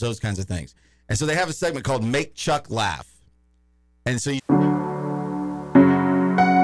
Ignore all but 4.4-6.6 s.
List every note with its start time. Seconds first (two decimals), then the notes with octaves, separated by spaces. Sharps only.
4.49 D2 D3 F#3
5.75 F#2 C#3 F#3
6.38 F#5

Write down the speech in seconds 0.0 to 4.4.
those kinds of things. And so they have a segment called "Make Chuck Laugh." And so you